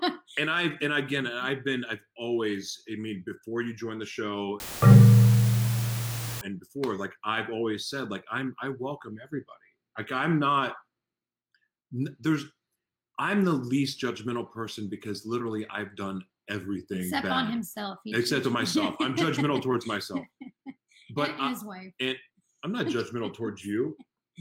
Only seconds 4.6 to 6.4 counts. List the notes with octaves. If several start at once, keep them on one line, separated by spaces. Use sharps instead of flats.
A#2 C#3 G3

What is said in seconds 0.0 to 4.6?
and I and again I've been I've always I mean before you joined the show